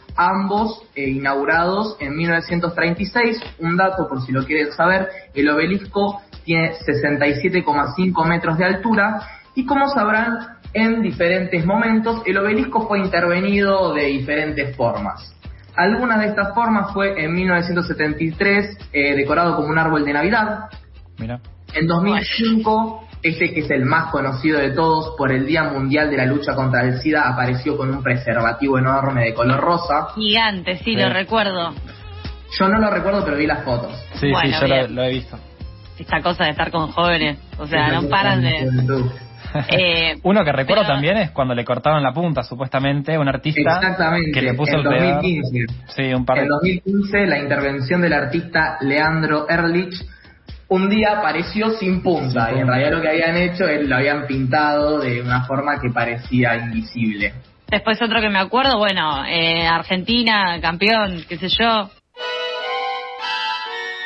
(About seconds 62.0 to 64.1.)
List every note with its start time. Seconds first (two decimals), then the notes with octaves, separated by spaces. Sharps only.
62.19 A4 B4 D#5 E5 B5 F#6
62.60 B4 F#5 G5 C6
63.19 A5 B5 E6 F6 G6 G#6
63.65 F#4 A#4 A6 A#6